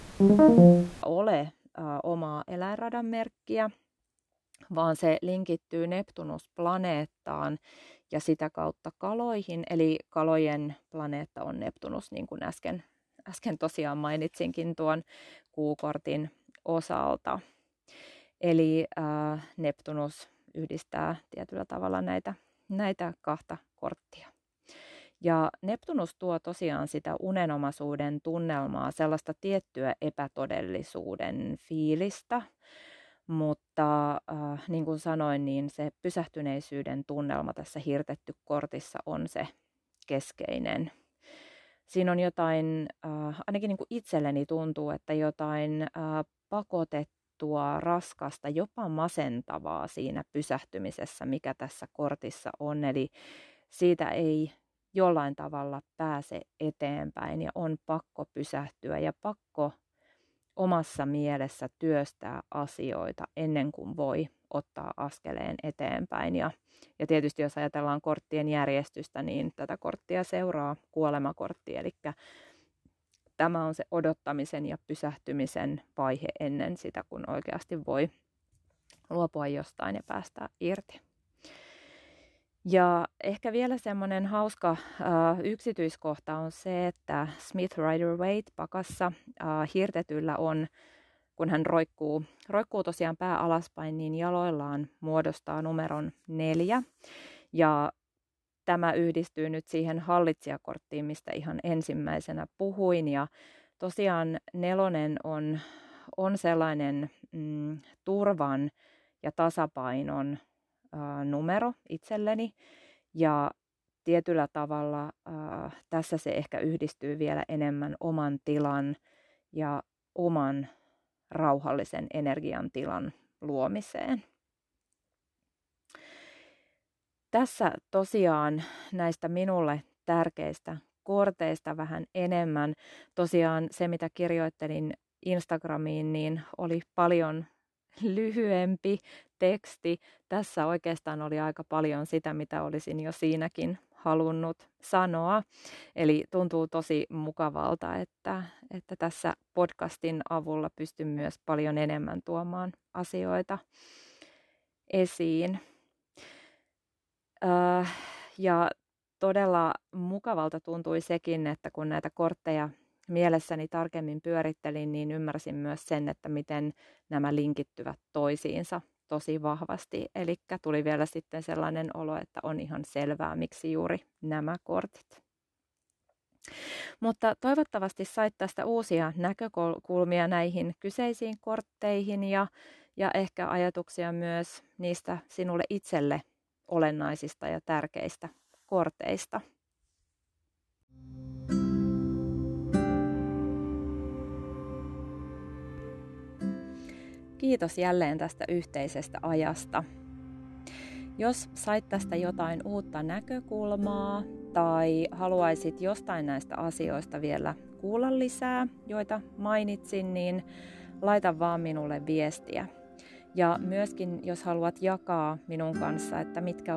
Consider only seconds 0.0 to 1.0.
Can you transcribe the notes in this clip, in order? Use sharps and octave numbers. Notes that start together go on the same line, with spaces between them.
G3
G#3
D#4
A#3
F3